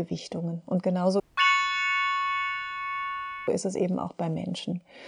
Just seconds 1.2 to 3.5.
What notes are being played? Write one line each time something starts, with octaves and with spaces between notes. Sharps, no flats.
C#6 F#6 A6 C#7 F7 F#7